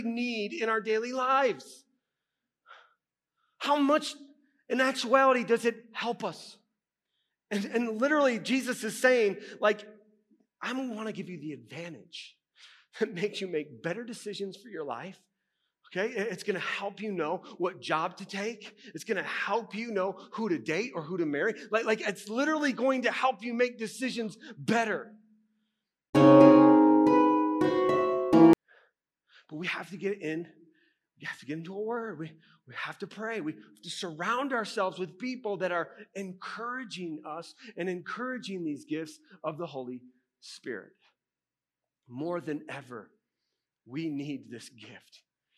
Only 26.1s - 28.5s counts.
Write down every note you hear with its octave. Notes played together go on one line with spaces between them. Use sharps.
C#3 C4 D#4 C#5
C4 G#4 A#4
B4
F#4 C5
E5
E3 A#3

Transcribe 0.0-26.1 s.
need in our daily lives? How much in actuality does it help us? And, and literally Jesus is saying, like, I want to give you the advantage that makes you make better decisions for your life Okay, it's gonna help you know what job to take. It's gonna help you know who to date or who to marry. Like, like it's literally going to help you make decisions better.